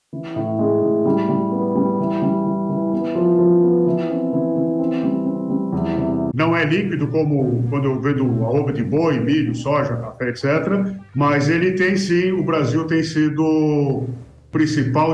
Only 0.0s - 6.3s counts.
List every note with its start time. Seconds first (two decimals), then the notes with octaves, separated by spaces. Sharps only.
0.13 E3
0.36 A2
0.59 G#3
0.83 A2
1.05 G3
1.29 G3
1.52 B3
1.75 G3
1.99 E3
2.22 G3
2.46 E3
2.70 E3
2.93 B3
3.15 F3
3.39 F3
3.63 B3
3.86 E3
4.10 C4
4.33 E3
4.56 E3
4.79 C4
5.03 G3
5.26 C4
5.50 G3
5.72 E2
5.96 C3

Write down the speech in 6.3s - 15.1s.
não é líquido como quando eu vendo arroba de boi, milho, soja, café, etc. Mas ele tem sim, o Brasil tem sido principal